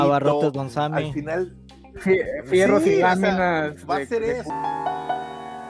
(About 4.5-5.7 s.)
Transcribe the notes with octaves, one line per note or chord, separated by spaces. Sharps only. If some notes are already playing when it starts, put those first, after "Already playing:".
Already playing: D#2 C#3 A5
G#5
F#5
F#5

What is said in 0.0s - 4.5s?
Abarrotes Don Sammy. Al final, fierros y láminas va a ser eso.